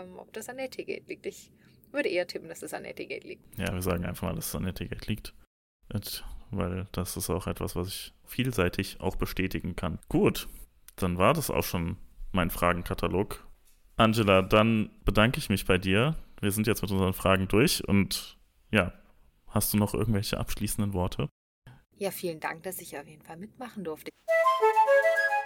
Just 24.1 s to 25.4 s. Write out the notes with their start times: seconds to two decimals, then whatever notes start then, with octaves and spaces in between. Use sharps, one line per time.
24.28 E5
24.44 C6
24.61 A4
24.74 A5
24.86 C#5
25.03 E5
25.16 G#6
25.29 G#5